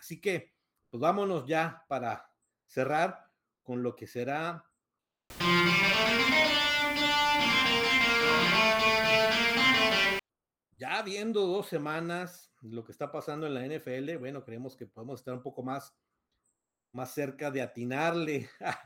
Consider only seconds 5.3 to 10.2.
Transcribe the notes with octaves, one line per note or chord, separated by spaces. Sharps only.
F3
G3
G3
A3
A#3
C4
D#4
D4
D4
A#3
C4
A#3
C4
A#3
D3
D#3
F3
G3
A3
A3
A3
A#3
C4
A3
G3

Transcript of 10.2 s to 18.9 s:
ya viendo dos semanas lo que está pasando en la NFL, bueno, creemos que podemos estar un poco más, más cerca de atinarle